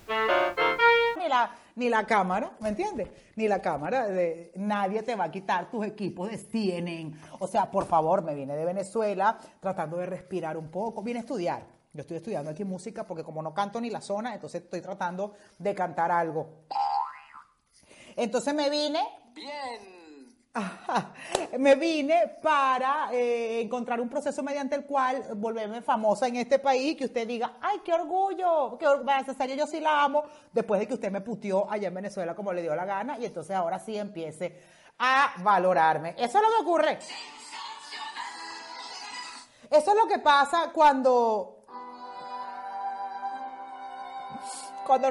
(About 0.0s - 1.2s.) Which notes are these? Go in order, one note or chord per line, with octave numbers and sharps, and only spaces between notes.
A3
F3 D4 D#4 F4 F#4 C#5
D#2 D#3 A#3 F4 A4 C5
A#4